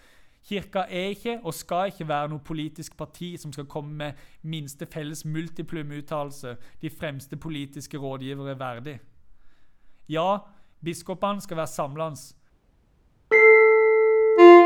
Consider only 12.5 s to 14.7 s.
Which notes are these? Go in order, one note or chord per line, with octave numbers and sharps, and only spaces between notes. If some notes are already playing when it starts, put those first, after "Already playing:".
A4 B6 C7
F4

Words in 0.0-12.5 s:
Kirka er ikke og skal ikke være noe politisk parti som skal komme med minste felles multiplum-uttalelse de fremste politiske rådgivere verdig. Ja, biskopene skal være samlende,